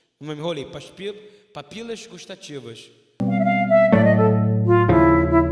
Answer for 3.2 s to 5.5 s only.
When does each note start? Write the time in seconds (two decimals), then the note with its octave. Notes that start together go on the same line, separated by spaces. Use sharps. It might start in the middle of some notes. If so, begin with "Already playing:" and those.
Already playing: B2 G3 C4
3.28 F5
3.39 E5
3.44 F5
3.68 E5
3.92 A2 F#3 A3 D5
4.04 D#5
4.16 A4
4.65 F4
4.88 D#2 C#3 F3 E4
5.29 E4